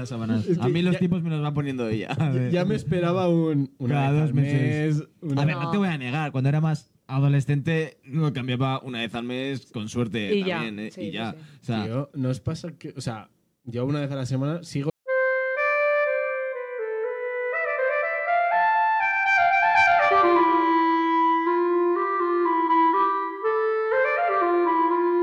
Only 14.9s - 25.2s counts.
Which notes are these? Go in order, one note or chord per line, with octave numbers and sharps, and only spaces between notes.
C5
D5
C5
B4
A4
B4
E5
D5
C5
D5
E5
F5
A5
G5
G5
G5
F5
G5
A5
G5
F5
D5
G4
F4
E4
F4
G4
F4
E4
E4
G4
A4
C5
D5
F5
G4
F4
E4
F4